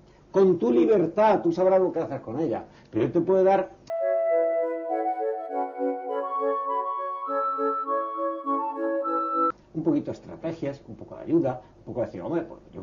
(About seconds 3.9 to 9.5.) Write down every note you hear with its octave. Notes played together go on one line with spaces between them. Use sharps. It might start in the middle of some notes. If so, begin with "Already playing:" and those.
Already playing: E5
F#4 C#5
E4 B4
E4 B4
E4 A4 C#5 F#5
F#5
E4 A4 C#5
E5
C#4 F#4 B4 F#5
C#4 F#4 B4
C#4 A4 C#5 B5
C#6
C#4 A4 C#5
F#4 C#5 B5
C#6
F#4 C#5
C#4 A4 C#5 E6
C#4 A4 C#5
E4 C#5 C#6
E4 C#5
C#4 E4 A4 C#6
A5
C#4 E4 A4 C#5
C#4 E4 B4 E6
C#4 E4 B4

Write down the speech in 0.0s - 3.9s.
Con tu libertad, tú sabrás lo que haces con ella, pero yo te puedo dar